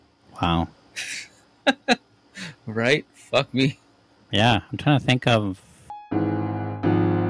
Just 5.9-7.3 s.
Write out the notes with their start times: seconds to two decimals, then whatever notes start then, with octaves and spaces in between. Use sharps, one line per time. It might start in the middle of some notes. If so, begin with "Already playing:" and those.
Already playing: G#5
6.11 G#1 G#2 E3
6.83 G#1 G#2 F3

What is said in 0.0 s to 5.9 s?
Wow. Right? Fuck me. Yeah, I'm trying to think of.